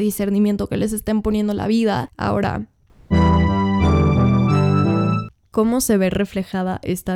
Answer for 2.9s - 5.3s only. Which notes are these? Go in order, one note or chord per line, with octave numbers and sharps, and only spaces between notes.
E2 E3 G3 B5
G2 G3
E2 D3 G3 D6
E2 B2 G3
G2 D3 G3 E6
A2 E3 G3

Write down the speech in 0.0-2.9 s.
discernimiento que les estén poniendo la vida. Ahora,